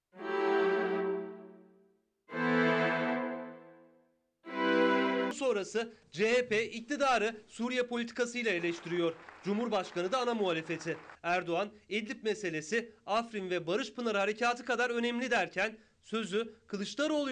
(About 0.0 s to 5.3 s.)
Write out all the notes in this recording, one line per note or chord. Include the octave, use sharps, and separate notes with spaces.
F#3 A3 E4 G4
E3 B3 E4 A4 C5
G3 C4 E4 B4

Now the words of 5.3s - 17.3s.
sonrası CHP iktidarı Suriye politikasıyla eleştiriyor. Cumhurbaşkanı da ana muhalefeti. Erdoğan İdlib meselesi Afrin ve Barış Pınarı harekatı kadar önemli derken sözü Kılıçdaroğlu